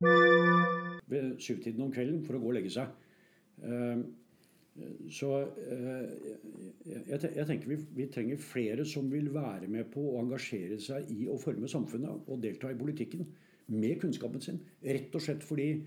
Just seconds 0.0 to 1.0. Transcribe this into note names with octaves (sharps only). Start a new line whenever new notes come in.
F3 B4 D6 A6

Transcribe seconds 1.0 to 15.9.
ved syvtiden om kvelden for å gå og legge seg. Eh, så jeg, tenker vi, vi, trenger flere som vil være med på å engasjere seg i å forme samfunnet og delta i politikken med kunnskapen sin. Rett og slett fordi